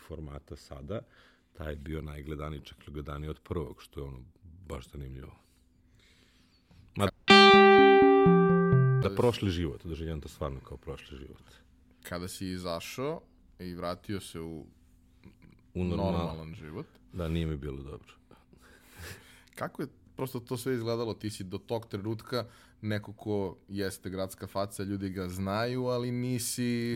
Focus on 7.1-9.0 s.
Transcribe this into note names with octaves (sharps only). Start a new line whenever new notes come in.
G#3 G4
G#3
C#4
C#4
F3
F3
C3